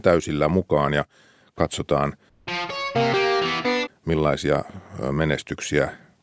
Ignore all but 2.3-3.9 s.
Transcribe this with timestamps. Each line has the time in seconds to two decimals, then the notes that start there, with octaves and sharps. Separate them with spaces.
2.48 F3
2.70 C#5
2.96 C3 A#3
3.13 A#3 G4
3.42 E3 B3
3.65 B3 D4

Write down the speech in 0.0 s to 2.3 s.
täysillä mukaan ja katsotaan–